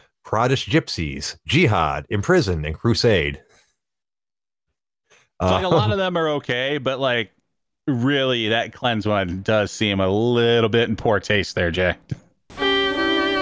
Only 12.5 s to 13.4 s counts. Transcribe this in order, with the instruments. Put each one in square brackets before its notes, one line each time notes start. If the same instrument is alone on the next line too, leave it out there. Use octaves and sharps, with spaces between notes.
[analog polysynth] C#4 [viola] G4
[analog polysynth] D4
[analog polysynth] E4 [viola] G4
[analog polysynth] D5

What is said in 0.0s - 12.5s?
Pradesh gypsies jihad imprison and crusade. So, like a lot of them are okay but like really that cleanse one does seem a little bit in poor taste there jay.